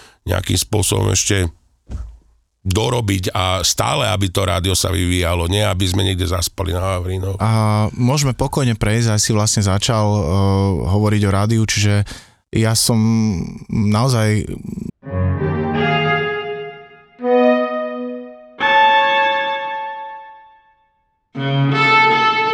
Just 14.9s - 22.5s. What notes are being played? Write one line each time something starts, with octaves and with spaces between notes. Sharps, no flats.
F#2 C#3
D#2 G4
G#4 F5
B3 D#5
C#5 A5
C#3
A4
A4